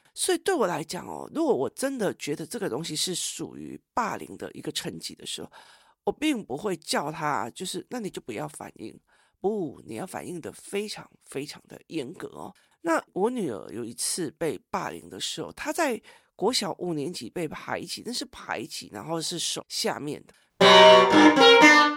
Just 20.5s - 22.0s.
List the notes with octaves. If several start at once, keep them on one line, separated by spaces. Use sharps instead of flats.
B2 F#3 G3
G2 A#2
C4 A#4
B3 D4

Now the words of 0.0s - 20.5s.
所以对我来讲哦，如果我真的觉得这个东西是属于霸凌的一个层级的时候，我并不会叫他，就是那你就不要反应，不，你要反应的非常非常的严格哦。那我女儿有一次被霸凌的时候，她在国小五年级被排挤，那是排挤，然后是手下面的。